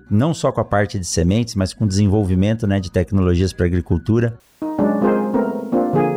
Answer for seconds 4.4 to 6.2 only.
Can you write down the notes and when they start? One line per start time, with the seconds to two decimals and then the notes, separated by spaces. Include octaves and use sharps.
4.62 D#4
4.79 F#3 G#3 C#4 D4
5.01 G#3 C4 F4 G#4 A#4 C5
5.34 A3 B3 C4 A#4
5.72 A#3 C4 D4 F4
5.93 D3 F3 A#3 G#4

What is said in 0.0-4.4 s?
não só com a parte de sementes, mas com desenvolvimento né, de tecnologias para agricultura.